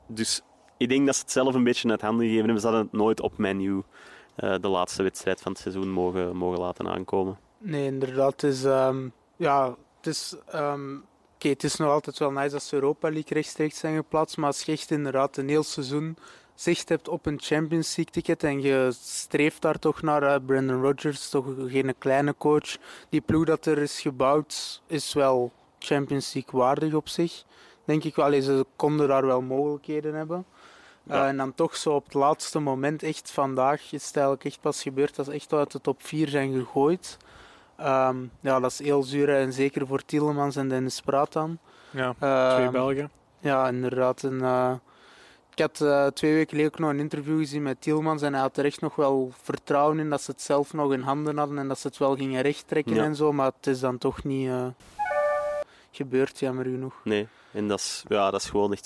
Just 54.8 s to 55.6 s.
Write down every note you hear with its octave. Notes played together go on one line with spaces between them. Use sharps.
G#5
F#5
D5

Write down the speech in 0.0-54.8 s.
Dus ik denk dat ze het zelf een beetje uit handen gegeven hebben. Ze hadden het nooit op menu eh, de laatste wedstrijd van het seizoen mogen, mogen laten aankomen. Nee, inderdaad. Het is, ehm, ja, het is, oké, het is nog altijd wel nice ze Europa League rechtstreeks zijn geplaatst. Maar als je echt inderdaad een heel seizoen zicht hebt op een Champions League ticket en je streeft daar toch naar, eh, Brendan Rodgers, toch geen kleine coach. Die ploeg dat er is gebouwd is wel Champions League waardig op zich. Denk ik wel. Ze konden daar wel mogelijkheden hebben. Ja. Eh, en dan toch zo op het laatste moment, echt vandaag, is het eigenlijk echt pas gebeurd dat ze echt uit de top 4 zijn gegooid. Ehm, ja, dat is heel zuur hè, en zeker voor Tielemans en Dennis Praat dan. Ja, Ehm, twee Belgen. Ja, inderdaad. En, eh, ik had eh, twee weken geleden ook nog een interview gezien met Tielemans en hij had er echt nog wel vertrouwen in dat ze het zelf nog in handen hadden en dat ze het wel gingen rechttrekken Ja. en zo, maar het is dan toch niet